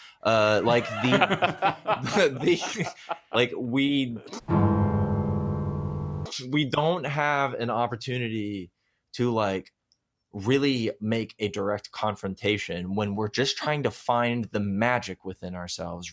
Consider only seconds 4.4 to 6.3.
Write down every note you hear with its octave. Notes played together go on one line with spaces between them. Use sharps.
G1 F2 G#2 D3 E3